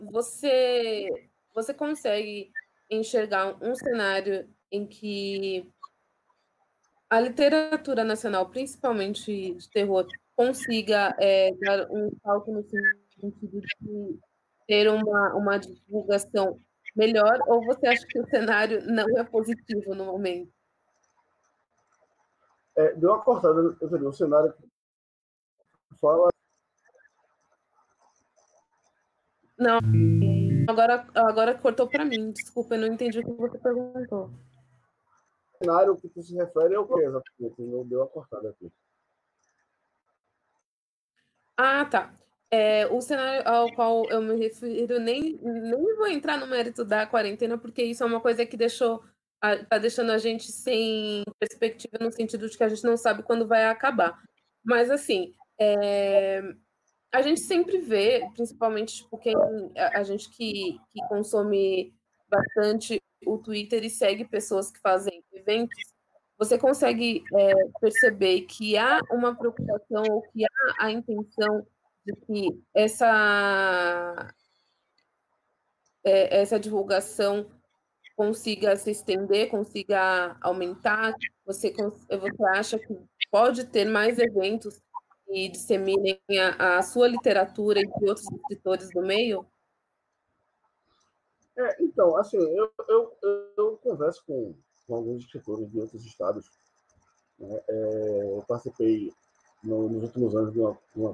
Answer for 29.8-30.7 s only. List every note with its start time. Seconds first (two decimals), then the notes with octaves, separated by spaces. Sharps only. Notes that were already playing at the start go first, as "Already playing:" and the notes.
Already playing: A2
29.94 E3
30.22 G3
30.50 C#3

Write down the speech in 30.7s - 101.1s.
agora, agora cortou para mim. Desculpa, eu não entendi o que você perguntou. O cenário que se refere é o que exatamente? Não deu uma cortada aqui. Ah, tá. É, o cenário ao qual eu me refiro, nem, nem vou entrar no mérito da quarentena, porque isso é uma coisa que deixou está deixando a gente sem perspectiva no sentido de que a gente não sabe quando vai acabar. Mas assim, é, a gente sempre vê, principalmente tipo, quem a, a gente que, que consome bastante o Twitter e segue pessoas que fazem eventos, você consegue é, perceber que há uma preocupação ou que há a intenção de que essa, é, essa divulgação consiga se estender, consiga aumentar? Você, você acha que pode ter mais eventos que disseminem a, a sua literatura e de outros escritores do meio? É, então, assim, eu, eu, eu converso com, com, alguns escritores de outros estados. Né? É, eu participei no, nos últimos anos de uma, uma